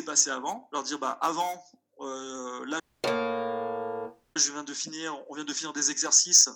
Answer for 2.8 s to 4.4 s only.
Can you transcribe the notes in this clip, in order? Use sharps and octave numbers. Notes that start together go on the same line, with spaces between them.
A2 A#3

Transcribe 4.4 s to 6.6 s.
je viens de finir, on vient de finir des exercices